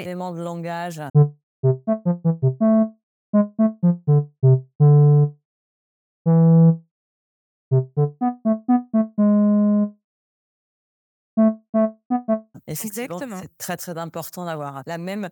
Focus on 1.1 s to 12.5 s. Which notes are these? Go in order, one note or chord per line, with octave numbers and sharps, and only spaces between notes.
D3
C3
A3
F3
E3
C3
A3
G#3
A3
F3
D3
C3
D3
E3
C3
D3
B3
A3
B3
A3
G#3
A3
A3
B3
A3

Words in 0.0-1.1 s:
éléments de langage.